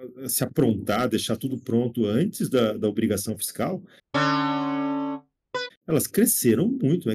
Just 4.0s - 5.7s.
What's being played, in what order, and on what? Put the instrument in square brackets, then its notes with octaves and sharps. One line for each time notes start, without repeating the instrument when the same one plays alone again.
[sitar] D3 C#4
B4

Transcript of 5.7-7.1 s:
elas cresceram muito, né?